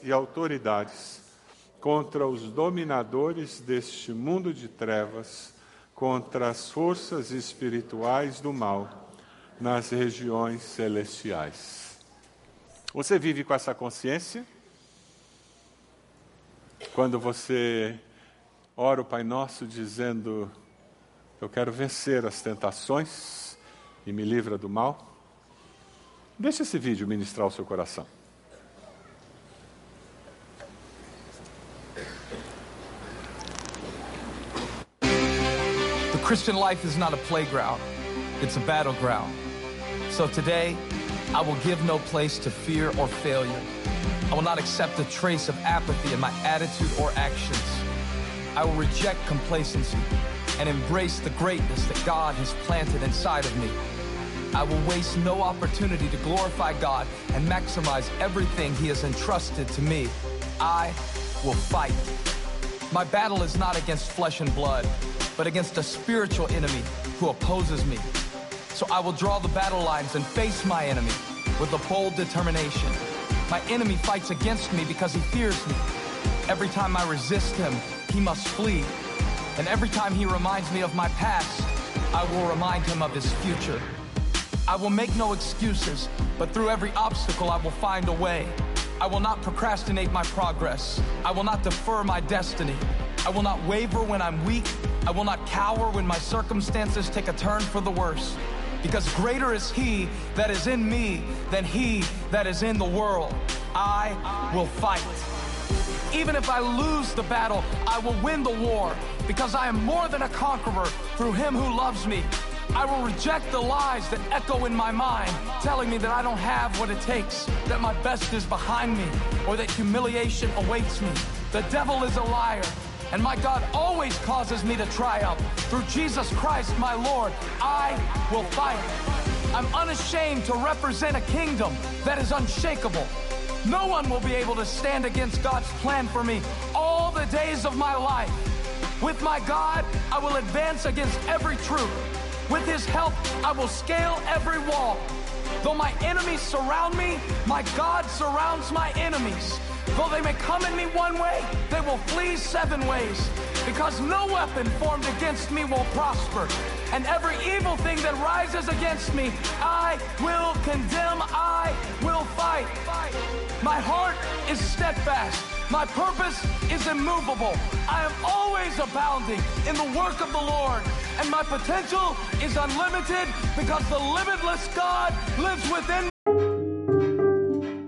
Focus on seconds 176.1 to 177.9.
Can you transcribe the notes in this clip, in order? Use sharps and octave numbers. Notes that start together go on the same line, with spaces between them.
G2 G#4
D#3
D3 G4
G3 G4
D4